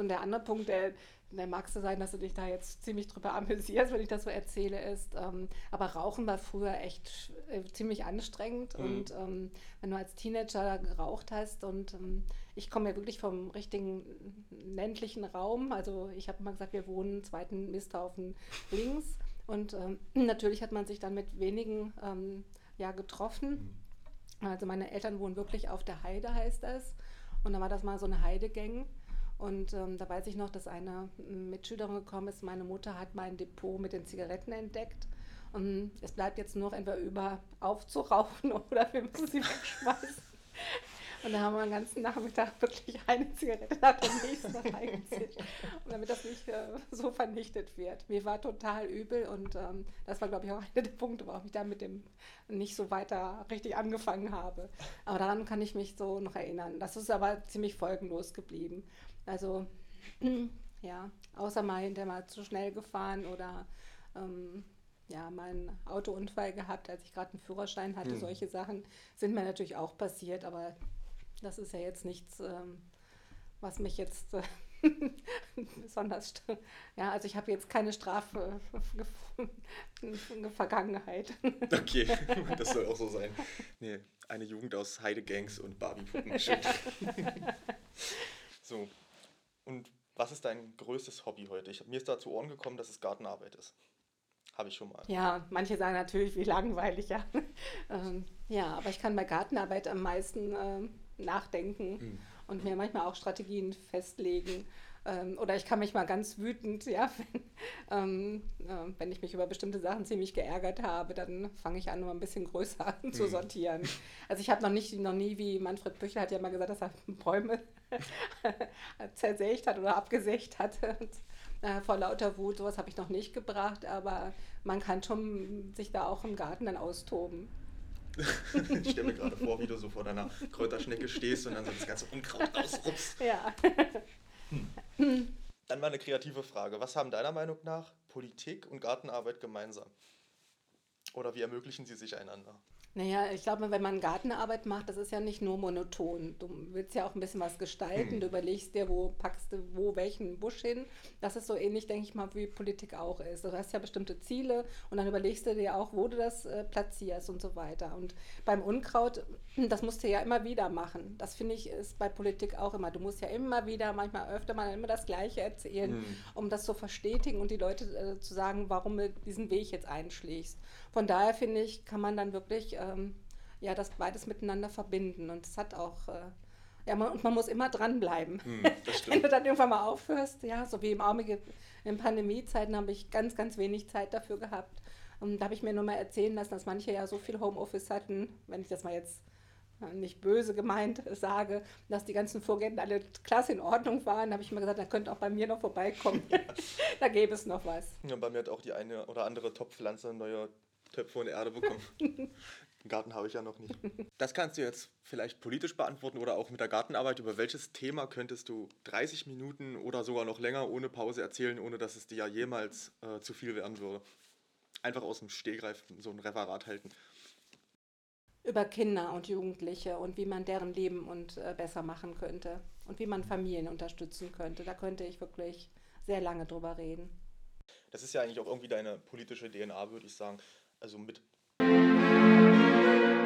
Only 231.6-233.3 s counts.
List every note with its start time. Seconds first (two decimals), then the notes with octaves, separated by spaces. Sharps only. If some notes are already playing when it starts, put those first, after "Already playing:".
Already playing: F3 A3 C4
231.94 F3 A3 C#4
232.53 F3 A#3 C#4 A#4
232.82 B4